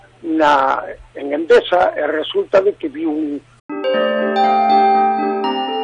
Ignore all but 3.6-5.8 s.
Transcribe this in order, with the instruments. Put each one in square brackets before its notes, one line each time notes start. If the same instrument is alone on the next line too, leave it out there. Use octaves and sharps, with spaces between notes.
[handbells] D4 G4
C5
A3 D5
D4 G4
G5
A3 F5
D4 G4 G5
A3
D4 G4
C4 A#5
A4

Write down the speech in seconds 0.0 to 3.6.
na, en Endesa e resulta de que vi un,